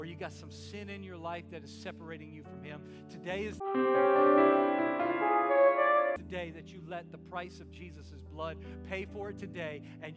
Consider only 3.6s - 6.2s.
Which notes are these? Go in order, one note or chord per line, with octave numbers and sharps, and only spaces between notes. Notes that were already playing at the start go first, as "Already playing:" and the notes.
Already playing: G4
C4
C#4
D4
E4
E4
F4
G#4
C#5
D5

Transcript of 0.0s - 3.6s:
you got some sin in your life that is separating you from Him, today is